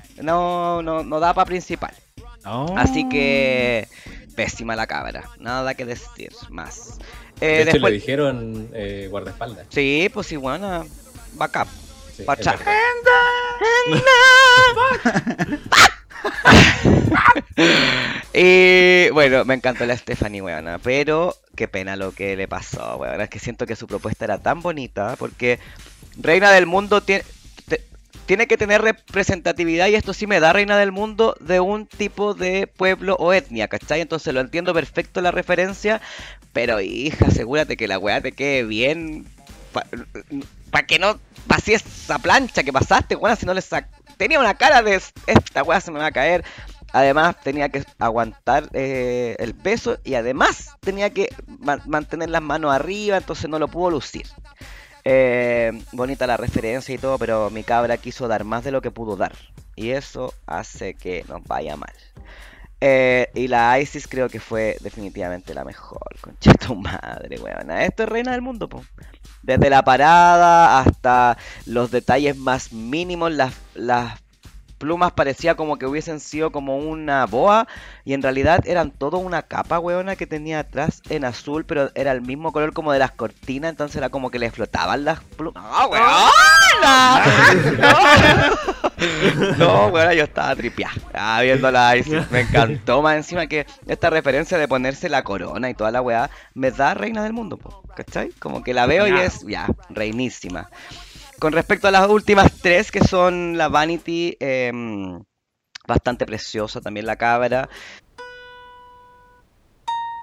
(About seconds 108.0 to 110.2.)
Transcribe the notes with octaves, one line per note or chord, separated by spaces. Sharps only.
B4
A#5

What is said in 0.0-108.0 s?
No, no, no da para principal. Oh. Así que pésima la cabra. Nada que decir más. De Eh, hecho, después- le dijeron eh, guardaespaldas. Sí, pues sí, bueno, backup. Sí, Pa' es atrás. verdad. Y bueno, me encantó la Stephanie, weona. Pero qué pena lo que le pasó, weona. Es que siento que su propuesta era tan bonita. Porque Reina del Mundo tiene, tiene que tener representatividad. Y esto sí me da Reina del Mundo de un tipo de pueblo o etnia, ¿cachai? Entonces lo entiendo perfecto la referencia. Pero hija, asegúrate que la weá te quede bien. Para que no pases esa plancha que pasaste, weona. Si no le sac... Tenía una cara de esta weá se me va a caer. Además tenía que aguantar eh, el peso y además tenía que ma- mantener las manos arriba, entonces no lo pudo lucir. Eh, bonita la referencia y todo, pero mi cabra quiso dar más de lo que pudo dar. Y eso hace que nos vaya mal. Eh, y la Isis creo que fue definitivamente la mejor. Concha tu madre, weón. Esto es reina del mundo, po. Desde la parada hasta los detalles más mínimos, las, las plumas parecía como que hubiesen sido como una boa y en realidad eran todo una capa, weona, que tenía atrás en azul, pero era el mismo color como de las cortinas, entonces era como que le flotaban las plumas. ¡No, weona! No, no weona, yo estaba tripeada, estaba viendo la Isis, me encantó más encima que esta referencia de ponerse la corona y toda la weá me da reina del mundo, po, ¿cachai? Como que la veo y es, ya, reinísima. Con respecto a las últimas tres, que son la Vanity, em, bastante preciosa también la cabra,